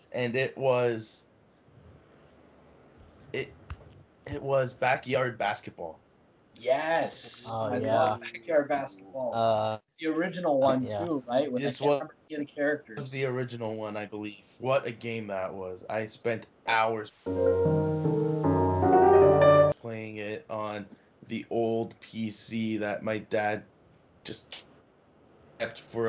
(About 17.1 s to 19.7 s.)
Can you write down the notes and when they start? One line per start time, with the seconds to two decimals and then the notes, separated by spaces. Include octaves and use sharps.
17.26 F#2 A#4
17.36 C5
17.46 A#4
17.65 D#3
18.04 D#3 A4
18.44 F#2
18.82 F#2 F#4
18.93 F#4
19.02 G4
19.13 D#5
19.22 D3 D5
19.41 D5